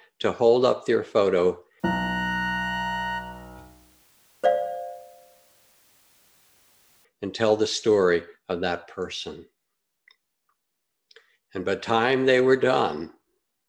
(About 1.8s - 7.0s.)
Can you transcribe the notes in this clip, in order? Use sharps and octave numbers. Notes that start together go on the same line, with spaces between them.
B1 A#5 F#6
C5 D5 F5